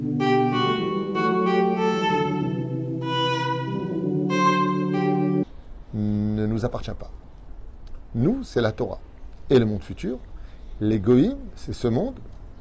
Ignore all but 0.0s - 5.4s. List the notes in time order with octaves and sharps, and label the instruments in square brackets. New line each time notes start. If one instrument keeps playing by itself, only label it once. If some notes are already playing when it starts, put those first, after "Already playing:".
Already playing: [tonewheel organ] B2 D3
[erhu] G4
[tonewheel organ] G3 [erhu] F#4
[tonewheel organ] A3
E3 G3
G3
[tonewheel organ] F#3 A3 [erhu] F#4
[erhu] G4
[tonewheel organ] F#3 A3 [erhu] A4
[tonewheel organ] E3 G3
D3 F#3
D3 F#3
C3 E3
[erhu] B4
[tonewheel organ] G3
F#3
E3
D3 F#3
[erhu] C5
G4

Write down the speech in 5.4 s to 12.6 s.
ne nous appartient pas. Nous, c'est la Torah. Et le monde futur, l'égoïme, c'est ce monde